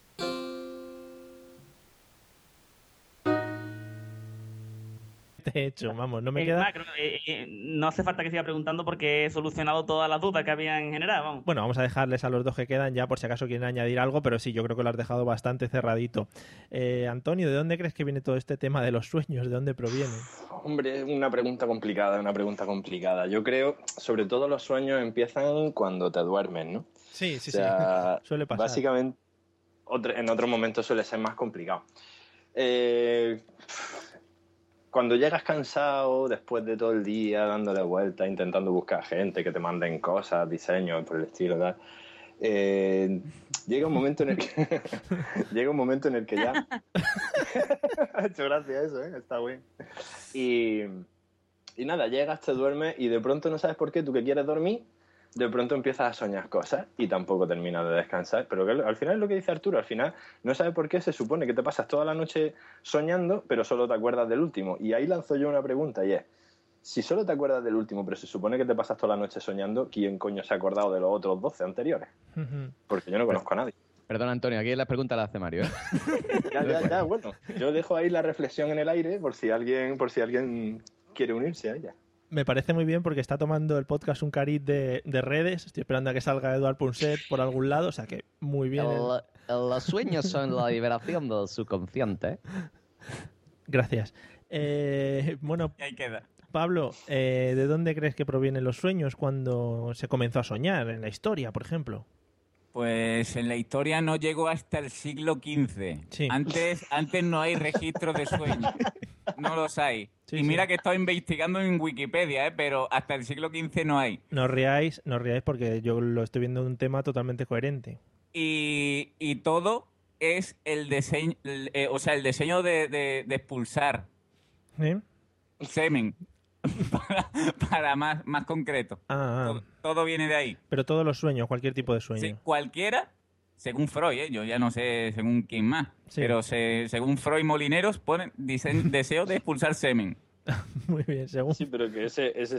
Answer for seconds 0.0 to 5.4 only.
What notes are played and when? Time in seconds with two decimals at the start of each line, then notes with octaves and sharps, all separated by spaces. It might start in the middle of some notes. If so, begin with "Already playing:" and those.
0.19 C4 F4 G4
3.26 A2 D#4 F#4 D#5